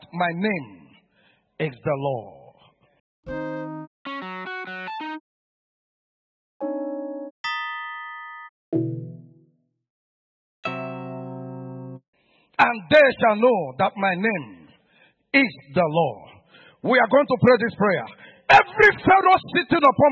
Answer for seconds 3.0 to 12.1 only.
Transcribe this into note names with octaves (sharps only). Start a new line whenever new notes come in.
D#3 C4 D#4 C5
C#4
F#3
F#4
F#3
A5
D#4
C4 D4 D#4 C#5 G#5
A#5 D#6 A6 B6 G7
B2 D3 E3
C3 F#3 E5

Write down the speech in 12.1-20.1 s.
And they shall know that my name is the Lord. We are going to pray this prayer. Every Pharaoh sitting upon